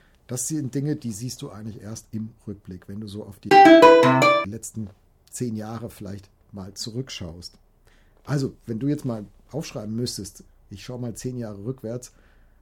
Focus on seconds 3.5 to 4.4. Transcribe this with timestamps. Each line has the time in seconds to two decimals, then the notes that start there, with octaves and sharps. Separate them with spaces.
3.51 G4
3.65 E4
3.82 B4
4.03 C3
4.22 D5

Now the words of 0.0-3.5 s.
Das sind Dinge, die siehst du eigentlich erst im Rückblick, wenn du so auf die